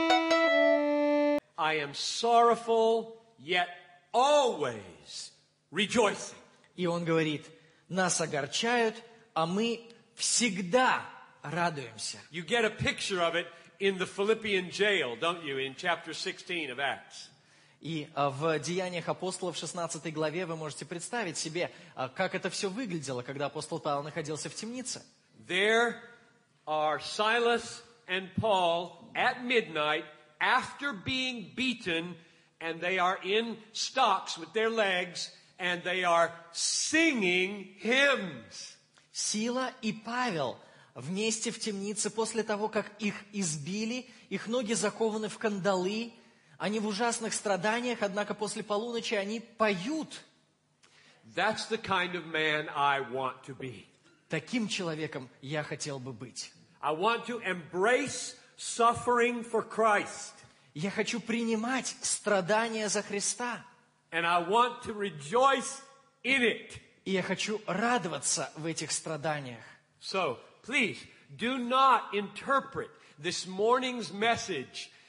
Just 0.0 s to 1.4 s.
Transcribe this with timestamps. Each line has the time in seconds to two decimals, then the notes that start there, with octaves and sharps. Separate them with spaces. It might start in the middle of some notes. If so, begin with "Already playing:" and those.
Already playing: E4
0.10 F#5
0.31 E5
0.51 D4